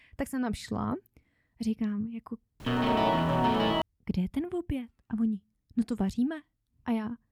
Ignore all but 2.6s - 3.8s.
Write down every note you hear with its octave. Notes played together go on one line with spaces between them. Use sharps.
F#2 B2
D#3
F#3 A3
E3 E4
E2
B2 F#3
F#3 A3
E3
D#3 E4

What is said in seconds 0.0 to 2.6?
Tak jsem tam šla, říkám, jako,